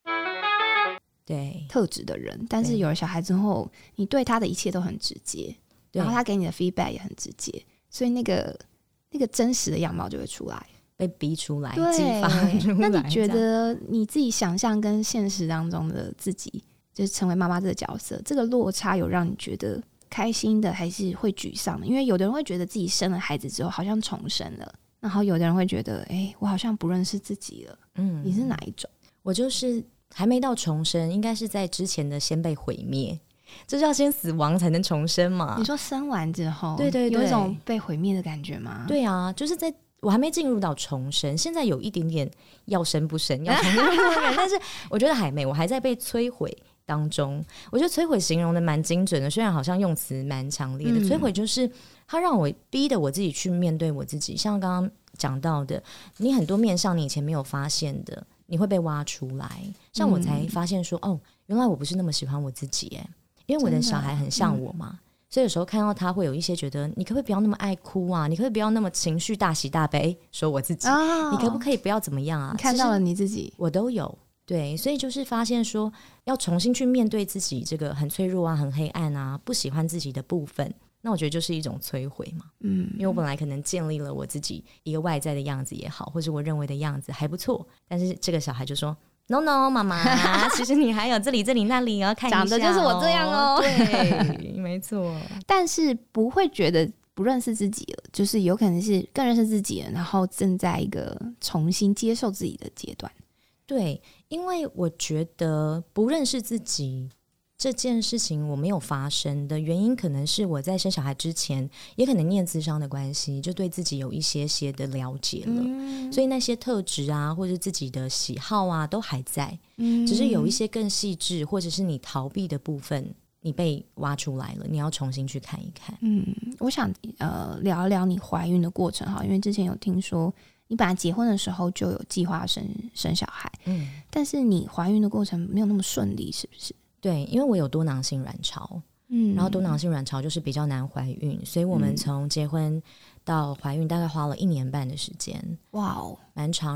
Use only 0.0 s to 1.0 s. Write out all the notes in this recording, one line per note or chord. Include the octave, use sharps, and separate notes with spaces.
A2 E4
F#4
F#3
G#4
A2 A4
G#4
F#3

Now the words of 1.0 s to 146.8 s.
对特质的人，但是有了小孩之后，你对他的一切都很直接，然后他给你的 feedback 也很直接。所以那个那个真实的样貌就会出来，被逼出来，激发出来。那你觉得你自己想象跟现实当中的自己，就是成为妈妈这个角色，这个落差有让你觉得开心的，还是会沮丧的？因为有的人会觉得自己生了孩子之后好像重生了，然后有的人会觉得，哎，我好像不认识自己了。嗯，你是哪一种？我就是还没到重生，应该是在之前的先被毁灭。就是要先死亡才能重生嘛？你说生完之后，对对，有一种被毁灭的感觉吗？对啊，就是在我还没进入到重生，现在有一点点要生不生， 要重生不生，但是我觉得还没，我还在被摧毁当中。我觉得摧毁形容的蛮精准的，虽然好像用词蛮强烈的。摧毁就是它让我逼的我自己去面对我自己，像刚刚讲到的，你很多面向你以前没有发现的，你会被挖出来。像我才发现说，哦，原来我不是那么喜欢我自己，哎。因为我的小孩很像我嘛，所以有时候看到他会有一些觉得，你可不可以不要那么爱哭啊？你可不可以不要那么情绪大喜大悲？说我自己，你可不可以不要怎么样啊？看到了你自己，我都有对，所以就是发现说，要重新去面对自己这个很脆弱啊、很黑暗啊、不喜欢自己的部分，那我觉得就是一种摧毁嘛。嗯，因为我本来可能建立了我自己一个外在的样子也好，或者我认为的样子还不错，但是这个小孩就说。No No，妈妈，其实你还有这里、这里、那里哦看一下。长得就是我这样哦，对， 没错。但是不会觉得不认识自己了，就是有可能是更认识自己了，然后正在一个重新接受自己的阶段。对，因为我觉得不认识自己。这件事情我没有发生的原因，可能是我在生小孩之前，也可能念智商的关系，就对自己有一些些的了解了，所以那些特质啊，或者自己的喜好啊，都还在，只是有一些更细致，或者是你逃避的部分，你被挖出来了，你要重新去看一看。嗯，我想呃聊一聊你怀孕的过程哈，因为之前有听说你本来结婚的时候就有计划生生小孩，嗯，但是你怀孕的过程没有那么顺利，是不是？对，因为我有多囊性卵巢，嗯，然后多囊性卵巢就是比较难怀孕，所以我们从结婚到怀孕大概花了一年半的时间，哇哦，蛮长。